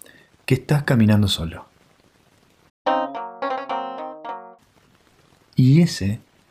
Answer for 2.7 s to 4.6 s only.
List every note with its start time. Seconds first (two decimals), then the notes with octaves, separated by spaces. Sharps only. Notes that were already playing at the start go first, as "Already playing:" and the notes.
2.86 C#3 C4 D#4
3.15 F#3 A#3
3.42 C3 C#4
3.50 C4
3.58 C#4
3.69 F#3 A#3 C4
3.98 D#3
4.25 F#3 A#3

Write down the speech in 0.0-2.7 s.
que estás caminando solo.